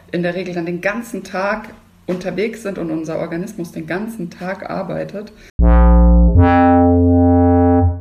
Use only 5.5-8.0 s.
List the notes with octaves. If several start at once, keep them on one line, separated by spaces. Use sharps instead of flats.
A#1
F2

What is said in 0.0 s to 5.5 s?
in der Regel dann den ganzen Tag unterwegs sind und unser Organismus den ganzen Tag arbeitet.